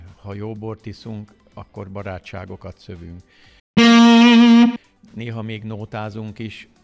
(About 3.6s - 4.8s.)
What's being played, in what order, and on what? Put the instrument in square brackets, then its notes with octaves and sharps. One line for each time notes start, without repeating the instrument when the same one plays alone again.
[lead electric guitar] A#3